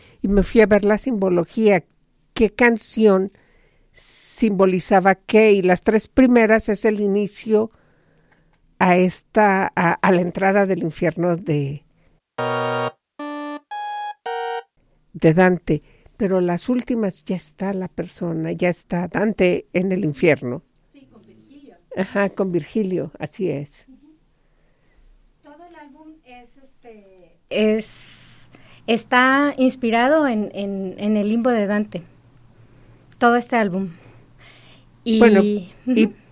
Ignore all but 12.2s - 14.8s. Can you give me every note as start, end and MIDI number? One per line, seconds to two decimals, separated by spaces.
12.38 12.88 47
12.38 12.88 70
12.38 12.88 73
12.38 12.88 75
12.38 12.88 79
12.38 12.88 89
13.19 13.57 62
13.71 14.11 80
14.26 14.59 70
14.26 14.59 78
14.26 14.59 79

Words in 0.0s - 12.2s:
y me fui a ver la simbología, qué canción simbolizaba qué, y las tres primeras es el inicio a esta, a, a la entrada del infierno de,